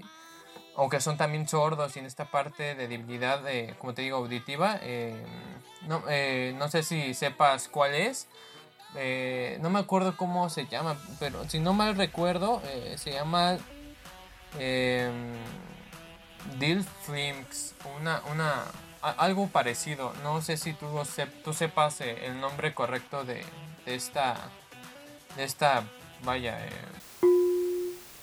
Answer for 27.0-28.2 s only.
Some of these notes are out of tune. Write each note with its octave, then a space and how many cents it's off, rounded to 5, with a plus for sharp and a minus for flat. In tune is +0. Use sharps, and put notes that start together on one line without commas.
F4 +35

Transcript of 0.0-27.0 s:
o que son también sordos y en esta parte de debilidad, como te digo, auditiva. Eh, no, eh, no, sé si sepas cuál es. no me acuerdo cómo se llama, pero si no mal recuerdo, se llama eh, Flimks, una, una, algo parecido. No sé si tú, tú sepas eh, el nombre correcto de, esta, de esta, vaya, eh,